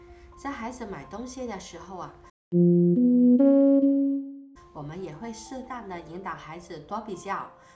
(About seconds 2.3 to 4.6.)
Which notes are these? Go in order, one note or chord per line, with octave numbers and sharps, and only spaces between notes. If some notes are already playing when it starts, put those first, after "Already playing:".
F3
B3
C#4
C#4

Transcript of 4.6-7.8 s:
我们也会适当的引导孩子多比较。